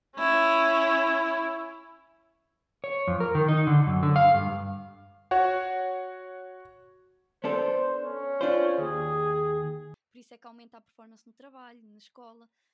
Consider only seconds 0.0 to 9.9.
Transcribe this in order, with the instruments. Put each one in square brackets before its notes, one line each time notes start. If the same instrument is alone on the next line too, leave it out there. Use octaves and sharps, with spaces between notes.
[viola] C#4 E4
[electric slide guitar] C#5
F2
A#4
D#3
D#4
D3
F#2
D3
F5
G2
[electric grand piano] F#4 C#5 F#5
[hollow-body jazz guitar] B3 D4 A4 [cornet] C5
[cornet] C#4
[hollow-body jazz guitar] D4 F4 C5
[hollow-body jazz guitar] D#2 [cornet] G#4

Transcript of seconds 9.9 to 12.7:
Por isso é que aumenta a performance no trabalho, na escola,